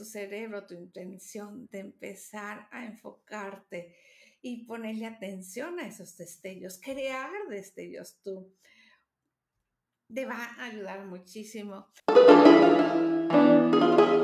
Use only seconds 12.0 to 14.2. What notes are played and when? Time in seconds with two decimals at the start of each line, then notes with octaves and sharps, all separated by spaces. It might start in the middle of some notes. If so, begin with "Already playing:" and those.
12.08 A4
12.15 G#4 B4
12.28 E3 A3 D4 F4 A4
12.45 E4 G#4
12.62 F4
12.79 E4
13.30 E3 B3 D4
13.73 G#4
13.81 F4
13.92 F4
13.98 E4 G#4